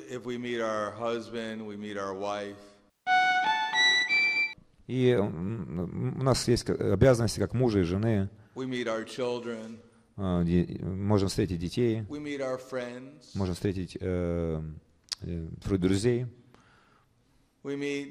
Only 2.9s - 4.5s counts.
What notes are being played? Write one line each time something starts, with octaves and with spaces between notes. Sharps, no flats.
F#5
A5
B6
D7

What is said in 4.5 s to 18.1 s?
И у нас есть обязанности как мужа и жены. we meet our children, Можем встретить детей, можем встретить э, э, дру- друзей,